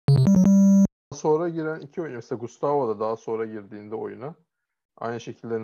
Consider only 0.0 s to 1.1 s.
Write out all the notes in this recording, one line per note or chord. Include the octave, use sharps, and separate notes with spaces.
C#3
C3
G3
F#3
G3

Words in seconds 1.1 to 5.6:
sonra giren iki oyuncu. Mesela Gustavo da daha sonra girdiğinde oyuna. Aynı şekilde